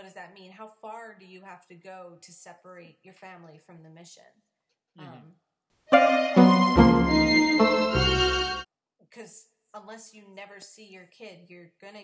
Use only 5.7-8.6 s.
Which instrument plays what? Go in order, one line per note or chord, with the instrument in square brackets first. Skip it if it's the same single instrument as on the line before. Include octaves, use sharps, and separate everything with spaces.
[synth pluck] C4 D5 F5 [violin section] D#5
[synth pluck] F#3 B3 [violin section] C6
[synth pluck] C#2 F3 A#3
[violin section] D#4 C7
[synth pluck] A3 [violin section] C5 E6
[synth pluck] C2 [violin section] F#4 F6 G6